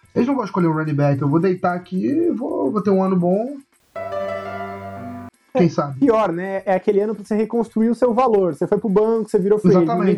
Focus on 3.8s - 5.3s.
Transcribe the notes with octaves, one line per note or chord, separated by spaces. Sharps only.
G2 E5
D5
G3
E5
G2 F5
G2
B2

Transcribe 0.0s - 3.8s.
Eles não vão escolher um running back, eu vou deitar aqui e vou, vou ter um ano bom.